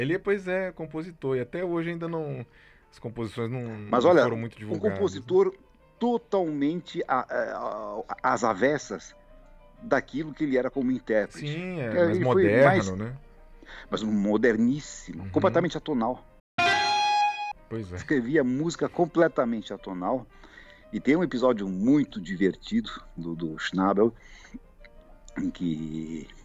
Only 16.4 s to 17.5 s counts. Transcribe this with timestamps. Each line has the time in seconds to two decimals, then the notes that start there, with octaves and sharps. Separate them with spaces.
16.59 F4
16.66 G4
16.73 G#5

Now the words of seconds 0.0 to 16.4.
Ele, pois é, compositor, e até hoje ainda não... As composições não, mas, não olha, foram muito divulgadas. um compositor totalmente às avessas daquilo que ele era como intérprete. Sim, é, mais moderno, mais, né? Mas moderníssimo, uhum. completamente atonal.